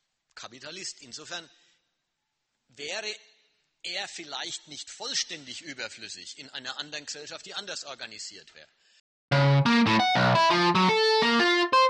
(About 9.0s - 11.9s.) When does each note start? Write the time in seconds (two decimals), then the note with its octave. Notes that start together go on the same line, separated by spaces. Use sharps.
9.32 C#3
9.66 A#3
9.87 A2
10.00 F#5
10.15 B1
10.35 E4
10.50 F3
10.75 F#3
10.89 A4
11.22 A#3
11.40 F4
11.73 C5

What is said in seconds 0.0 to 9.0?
Kapitalist. Insofern wäre er vielleicht nicht vollständig überflüssig in einer anderen Gesellschaft, die anders organisiert wäre.